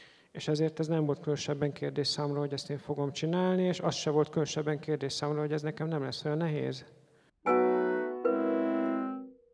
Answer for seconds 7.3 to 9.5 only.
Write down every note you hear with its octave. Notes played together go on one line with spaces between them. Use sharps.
F#3 A3 B3 D#4 F#4 B4 G#5 E6
F#3 G#3 C4 E4 A#4 B4